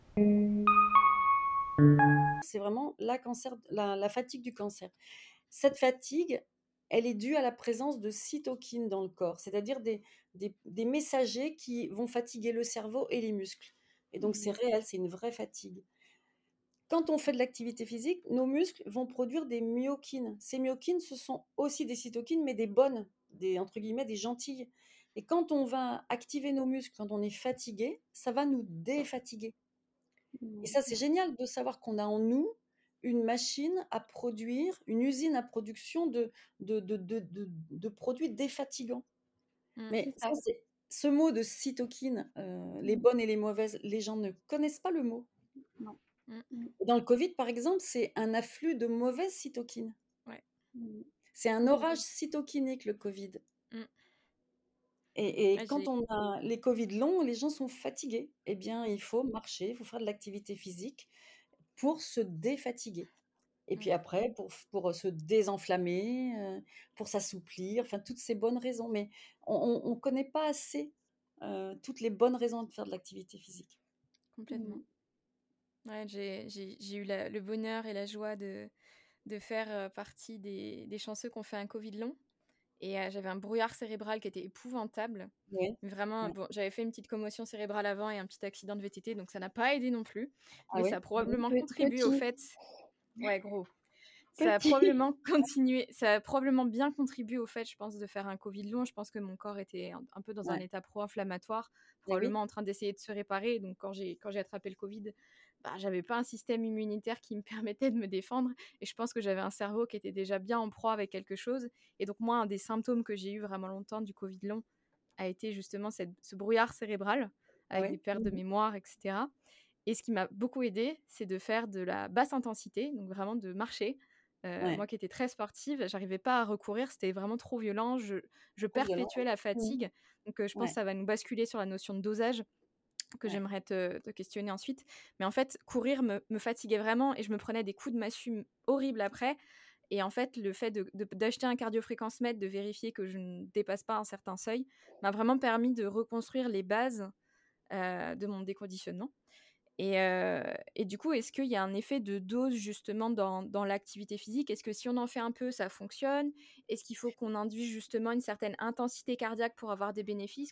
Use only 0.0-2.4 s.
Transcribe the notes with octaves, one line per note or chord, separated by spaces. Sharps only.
G#3
D#6
C#6
D3
G#5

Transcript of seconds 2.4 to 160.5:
C'est vraiment la, cancer, la, fatigue du cancer. Cette fatigue, elle est due à la présence de cytokines dans le corps, c'est-à-dire des, des, messagers qui vont fatiguer le cerveau et les muscles. Et donc c'est mmh. réel, c'est une vraie fatigue. Quand on fait de l'activité physique, nos muscles vont produire des myokines. Ces myokines, ce sont aussi des cytokines, mais des bonnes, des, entre guillemets, des gentilles. Et quand on va activer nos muscles, quand on est fatigué, ça va nous défatiguer. Et ça, c'est génial de savoir qu'on a en nous une machine à produire, une usine à production de, de, de, de, produits défatigants. Mmh, mais ce mot de cytokine, euh, les mmh. bonnes et les mauvaises, les gens ne connaissent pas le mot. Non. Mmh, mmh. Dans le Covid, par exemple, c'est un afflux de mauvaises cytokines. Mmh. C'est un orage cytokinique, le Covid. Et, quand on a les Covid longs, les gens sont fatigués. Eh bien, il faut marcher, il faut faire de l'activité physique pour se défatiguer. Et puis après, pour, pour se désenflammer, euh, pour s'assouplir, enfin, toutes ces bonnes raisons. Mais on ne connaît pas assez euh, toutes les bonnes raisons de faire de l'activité physique. Complètement. Ouais, j'ai eu le bonheur et la joie de, de faire partie des, des chanceux qui ont fait un Covid long. Et j'avais un brouillard cérébral qui était épouvantable. Vraiment, bon, j'avais fait une petite commotion cérébrale avant et un petit accident de VTT, donc ça n'a pas aidé non plus. Ah mais ça a probablement contribué au fait. Ouais, gros. Ça a probablement continué, ça a probablement bien contribué au fait, je pense, de faire un Covid long. Je pense que mon corps était un, peu dans un état pro-inflammatoire, probablement en train d'essayer de se réparer. Donc quand j'ai quand j'ai attrapé le Covid, bah, j'avais pas un système immunitaire qui me permettait de me défendre et je pense que j'avais un cerveau qui était déjà bien en proie avec quelque chose et donc moi un des symptômes que j'ai eu vraiment longtemps du Covid long a été justement cette, ce brouillard cérébral avec des pertes de mmh mémoire etc et ce qui m'a beaucoup aidé c'est de faire de la basse intensité donc vraiment de marcher. Euh, moi qui étais très sportive, j'arrivais pas à recourir, c'était vraiment trop violent, je, je perpétuais la mmh. fatigue. Donc euh, je pense que ça va nous basculer sur la notion de dosage que j'aimerais te, questionner ensuite. Mais en fait, courir me, fatiguait vraiment et je me prenais des coups de massue horribles après. Et en fait, le fait d'acheter un cardiofréquence-mètre, de vérifier que je ne dépasse pas un certain seuil, m'a vraiment permis de reconstruire les bases euh, de mon déconditionnement. Et, euh, et du coup, est-ce qu'il y a un effet de dose justement dans, dans l'activité physique? Est-ce que si on en fait un peu, ça fonctionne? Est-ce qu'il faut qu'on induise justement une certaine intensité cardiaque pour avoir des bénéfices?